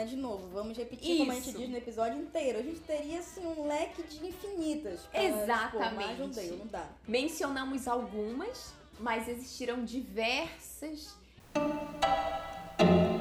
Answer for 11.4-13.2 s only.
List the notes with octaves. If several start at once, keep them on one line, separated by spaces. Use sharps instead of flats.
D4
C#5 E5 G5 B5 C#6
F2 F#3 G#3 A3 C4 F4